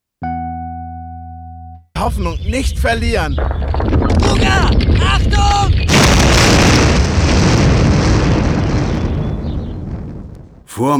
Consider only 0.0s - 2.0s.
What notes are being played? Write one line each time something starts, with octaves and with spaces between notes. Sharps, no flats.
E2 F#5